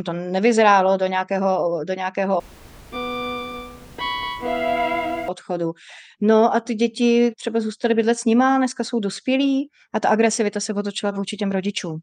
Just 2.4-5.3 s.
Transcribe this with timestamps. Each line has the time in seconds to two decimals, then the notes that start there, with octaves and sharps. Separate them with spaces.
2.93 B3 D6
3.99 B5 C#6
4.41 B3 E4 E5 F5